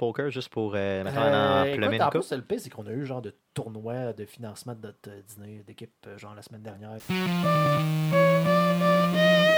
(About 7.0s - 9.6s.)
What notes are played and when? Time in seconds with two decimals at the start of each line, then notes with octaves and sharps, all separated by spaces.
7.10 F#3
7.26 F3
7.44 E3 D5
7.55 D#3
7.66 D3
7.77 D#3
8.12 E3 C#5
8.46 F3 D5
8.81 D5
9.15 D#5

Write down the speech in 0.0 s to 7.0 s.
poker juste pour, euh, Euh, en écoute, plumer en plus, le pire, c'est qu'on a eu genre de tournoi de financement de notre euh, dîner d'équipe euh, genre la semaine dernière.